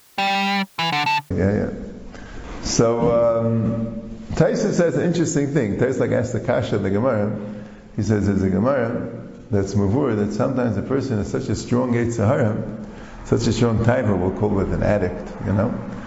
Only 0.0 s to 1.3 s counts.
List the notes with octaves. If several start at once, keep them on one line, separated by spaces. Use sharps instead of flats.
G3
E3
D3
D3